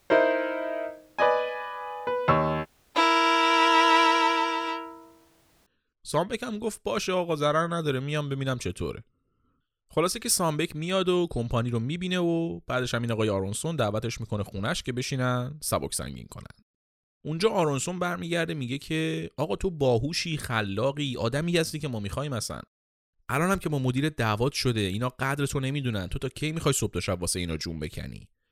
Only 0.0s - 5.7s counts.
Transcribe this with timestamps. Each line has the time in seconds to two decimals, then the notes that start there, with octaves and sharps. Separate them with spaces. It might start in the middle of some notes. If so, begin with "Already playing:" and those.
0.10 D#4 E4 A#4 C5
1.19 B4 D5 D#5 G#5
2.07 B4
2.28 D#2 C#5 C#6 E6
2.96 E4 A#4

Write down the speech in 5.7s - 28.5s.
سامبک هم گفت باشه آقا ضرر نداره میام ببینم چطوره. خلاصه که سامبک میاد و کمپانی رو می‌بینه و بعدش هم این آقای آرونسون دعوتش می‌کنه خونش که بشینن سبک سنگین کنن. اونجا آرونسون برمیگرده میگه که آقا تو باهوشی خلاقی آدمی هستی که ما می‌خوایم اصلا. الانم که ما مدیر دعوت شده اینا قدر تو نمی‌دونن. تو تا کی می‌خوای صبح تا شب واسه اینا جون بکنی؟